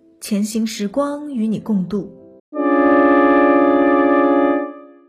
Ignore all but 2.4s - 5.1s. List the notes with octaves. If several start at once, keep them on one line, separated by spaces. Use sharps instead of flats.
C#4 D4 F4 G#4 D5